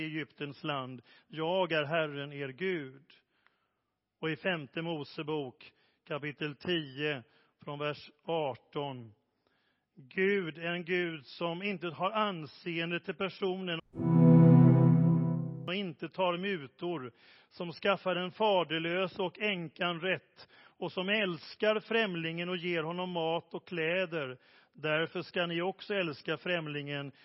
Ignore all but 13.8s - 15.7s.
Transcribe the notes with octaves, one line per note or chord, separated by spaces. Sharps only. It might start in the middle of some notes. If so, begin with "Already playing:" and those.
C3 E3 B3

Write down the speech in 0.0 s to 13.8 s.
i Egyptens land. Jag är Herren, er Gud. Och i femte Mosebok kapitel 10 från vers 18 Gud är en Gud som inte har anseende till personen